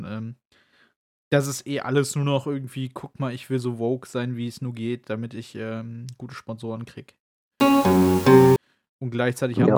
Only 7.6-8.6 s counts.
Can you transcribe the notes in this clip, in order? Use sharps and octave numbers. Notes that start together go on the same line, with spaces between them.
C#4
F#2
C3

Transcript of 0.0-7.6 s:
Ähm, das ist eh alles nur noch irgendwie, guck mal, ich will so woke sein, wie es nur geht, damit ich ähm, gute Sponsoren krieg.